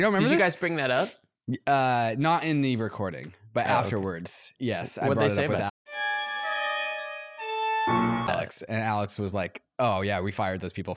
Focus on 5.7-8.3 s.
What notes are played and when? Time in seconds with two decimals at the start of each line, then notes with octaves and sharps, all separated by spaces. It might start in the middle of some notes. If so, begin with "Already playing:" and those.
5.90 D5 G#5
6.45 D#5
7.39 A4 A5
7.87 B1 A#2 C#6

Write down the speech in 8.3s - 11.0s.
that? Alex, and Alex was like, "Oh yeah, we fired those people